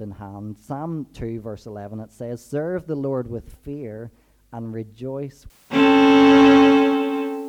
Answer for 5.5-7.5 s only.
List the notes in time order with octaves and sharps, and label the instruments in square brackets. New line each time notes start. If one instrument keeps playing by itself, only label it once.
[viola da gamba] C4 C#4 A4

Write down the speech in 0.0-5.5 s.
in hand. Psalm 2, verse 11, it says, Serve the Lord with fear and rejoice